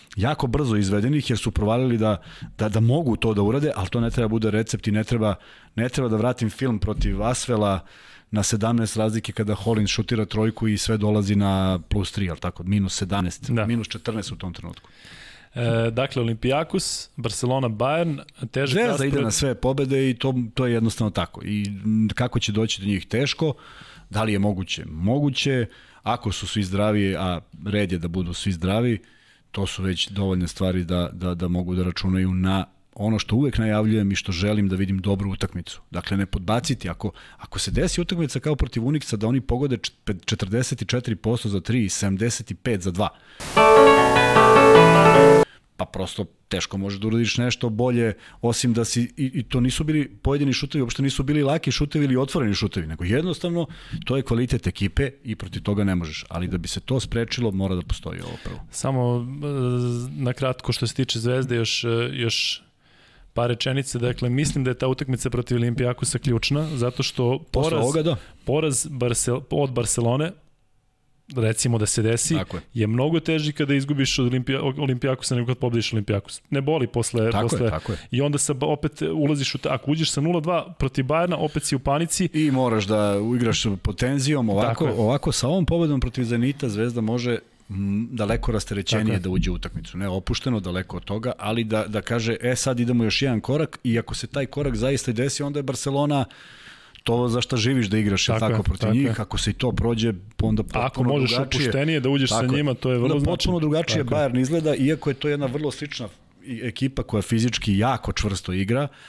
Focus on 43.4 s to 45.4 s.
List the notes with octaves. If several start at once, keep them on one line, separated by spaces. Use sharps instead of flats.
A3 D5
C#4
C#5
B2
B2 B4
A3 G4
C#4 A4
E3 B4
G3
A4
C#3